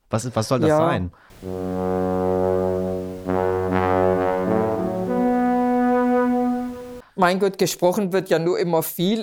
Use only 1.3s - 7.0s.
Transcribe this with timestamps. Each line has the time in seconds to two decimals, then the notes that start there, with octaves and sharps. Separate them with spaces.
1.43 F#2
3.25 F#2
3.71 F#2
4.17 F#2
4.47 A2
4.77 F#3
5.07 B3